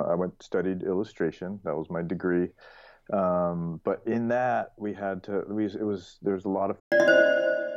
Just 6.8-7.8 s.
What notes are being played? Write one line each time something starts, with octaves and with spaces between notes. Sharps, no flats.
D5
D#5
C5